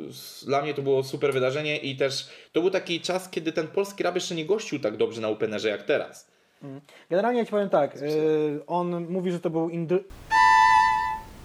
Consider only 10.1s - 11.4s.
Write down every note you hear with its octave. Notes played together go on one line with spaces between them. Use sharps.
A5 B5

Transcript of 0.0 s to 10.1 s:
dla mnie to było super wydarzenie i też to był taki czas, kiedy ten polski rap jeszcze nie gościł tak dobrze na openerze jak teraz. Generalnie ja ci powiem tak, y, on mówi, że to był, in,